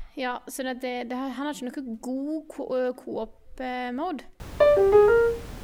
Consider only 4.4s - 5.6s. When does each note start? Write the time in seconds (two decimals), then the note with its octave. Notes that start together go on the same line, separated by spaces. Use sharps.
4.60 D5
4.76 G4
4.92 G#4
5.08 A#4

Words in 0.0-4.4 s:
Ja, så det, det, det, han har ikke noe god co-op-mode.